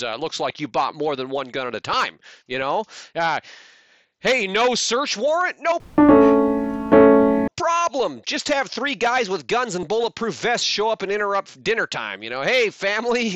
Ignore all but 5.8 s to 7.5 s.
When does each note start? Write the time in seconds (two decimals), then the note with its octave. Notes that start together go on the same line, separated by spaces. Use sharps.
5.98 D4
6.09 A3 C#4
6.92 A3 C#4